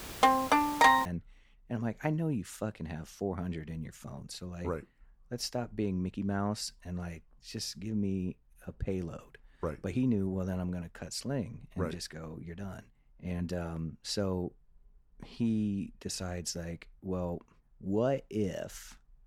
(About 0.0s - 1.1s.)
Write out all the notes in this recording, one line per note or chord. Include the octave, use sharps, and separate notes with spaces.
C4
D4
C4 A#5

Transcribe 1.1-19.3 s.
then, and I'm like, I know you fucking have 400 in your phone, so like, Right, let's stop being Mickey Mouse and like just give me a payload. right. But he knew, well, then I'm going to cut sling and Right. just go, you're done. And um, so he decides, like, well, what if